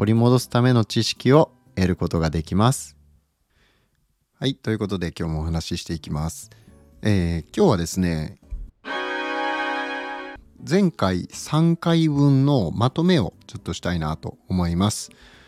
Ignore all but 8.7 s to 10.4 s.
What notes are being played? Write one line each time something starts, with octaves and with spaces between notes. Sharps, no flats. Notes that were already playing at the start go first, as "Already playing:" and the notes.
C#4 D#4 F#4 B4 G5 G#5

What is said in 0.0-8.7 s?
取り戻すための知識を得ることができますはい、ということで今日もお話ししていきます。えー、今日はですね、